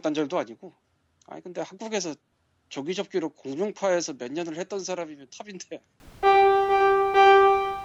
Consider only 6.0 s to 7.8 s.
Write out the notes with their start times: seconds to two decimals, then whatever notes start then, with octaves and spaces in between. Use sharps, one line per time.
6.24 G4
6.69 G4
7.15 G4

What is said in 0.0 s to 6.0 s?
단절도 아니고. 아니 근데 한국에서 조기 접기로 공중파에서 몇 년을 했던 사람이면 탑인데,